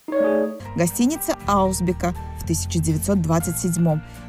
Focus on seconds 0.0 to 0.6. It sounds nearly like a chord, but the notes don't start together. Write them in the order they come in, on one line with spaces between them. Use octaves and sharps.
D#4 C#5 D5 A3 G#4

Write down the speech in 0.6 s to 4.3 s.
гостиница «Аусбека» в 1927